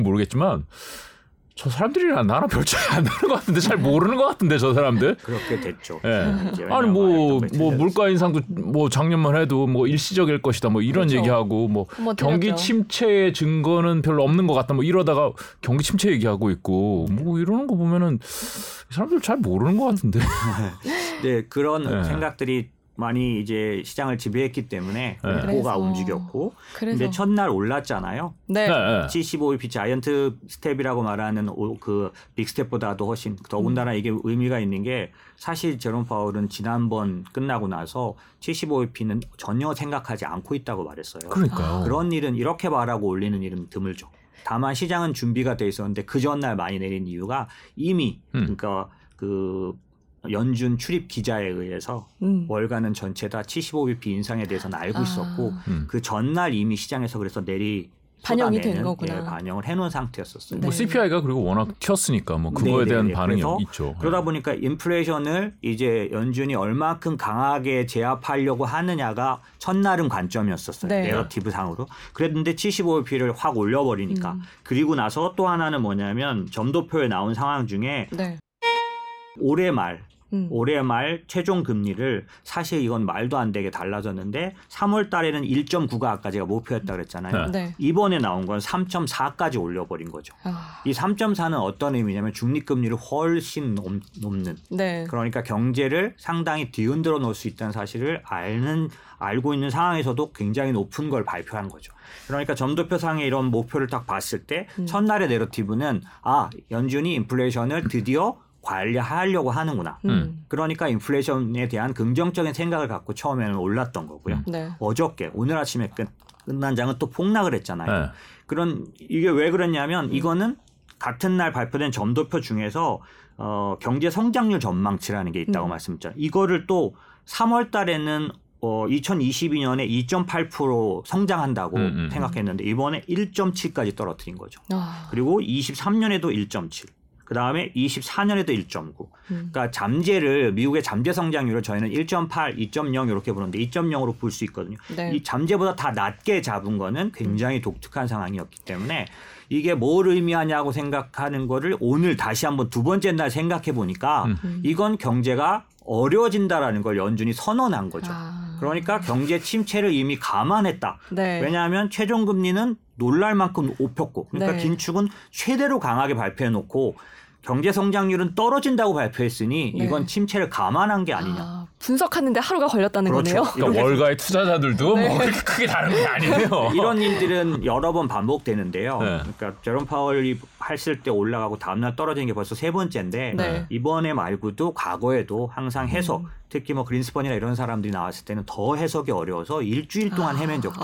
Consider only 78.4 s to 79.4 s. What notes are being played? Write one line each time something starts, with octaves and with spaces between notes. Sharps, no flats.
A#4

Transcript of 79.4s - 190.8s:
올해 말 음. 올해 말 최종 금리를 사실 이건 말도 안 되게 달라졌는데 3월 달에는 1.9가 아까 제가 목표였다 그랬잖아요. 네. 네. 이번에 나온 건 3.4까지 올려버린 거죠. 아. 이 3.4는 어떤 의미냐면 중립금리를 훨씬 높, 는 네. 그러니까 경제를 상당히 뒤흔들어 놓을 수 있다는 사실을 알는 알고 있는 상황에서도 굉장히 높은 걸 발표한 거죠. 그러니까 점도표상의 이런 목표를 딱 봤을 때 음. 첫날의 내러티브는 아 연준이 인플레이션을 드디어 관리하려고 하는구나. 음. 그러니까 인플레이션에 대한 긍정적인 생각을 갖고 처음에는 올랐던 거고요. 네. 어저께 오늘 아침에 끝, 끝난 장은 또 폭락을 했잖아요. 네. 그런 이게 왜 그랬냐면 음. 이거는 같은 날 발표된 점도표 중에서 어, 경제 성장률 전망치라는 게 있다고 음. 말씀드렸죠. 이거를 또 3월 달에는 어, 2022년에 2.8% 성장한다고 음, 음. 생각했는데 이번에 1.7까지 떨어뜨린 거죠. 아. 그리고 23년에도 1.7. 그 다음에 24년에도 1.9. 음. 그러니까 잠재를 미국의 잠재 성장률을 저희는 1.8, 2.0 이렇게 보는데 2.0으로 볼 수 있거든요. 네. 이 잠재보다 다 낮게 잡은 거는 굉장히 독특한 상황이었기 때문에 이게 뭘 의미하냐고 생각하는 거를 오늘 다시 한번 두 번째 날 생각해 보니까 음. 이건 경제가 어려워진다라는 걸 연준이 선언한 거죠. 아. 그러니까 경제 침체를 이미 감안했다. 네. 왜냐하면 최종 금리는 놀랄 만큼 높였고 그러니까 네. 긴축은 최대로 강하게 발표해 놓고 경제 성장률은 떨어진다고 발표했으니 네. 이건 침체를 감안한 게 아니냐. 아. 분석하는데 하루가 걸렸다는 그렇죠. 거네요. 그러니까 월가의 투자자들도 네. 뭐 그렇게 크게 다른 게 아니에요. 이런 일들은 여러 번 반복되는데요. 네. 그러니까 제롬 파월이 했을 때 올라가고 다음날 떨어지는 게 벌써 세 번째인데 네. 이번에 말고도 과거에도 항상 해석 음. 특히 뭐 그린스펀이나 이런 사람들이 나왔을 때는 더 해석이 어려워서 일주일 동안 아, 헤맨 적도